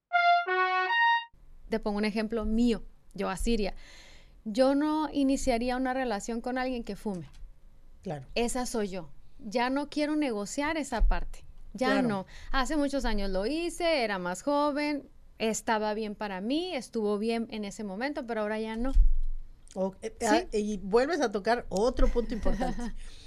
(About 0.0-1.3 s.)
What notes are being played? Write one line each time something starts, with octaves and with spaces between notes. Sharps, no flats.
F5
F#4
A#5